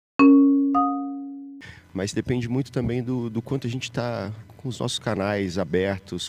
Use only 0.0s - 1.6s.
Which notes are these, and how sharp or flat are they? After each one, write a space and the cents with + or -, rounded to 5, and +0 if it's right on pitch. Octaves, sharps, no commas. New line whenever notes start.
C#4 +0 A#4 +0
F5 +45 D#6 +0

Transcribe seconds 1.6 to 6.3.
mas depende muito também do, do quanto a gente está com os nossos canais abertos,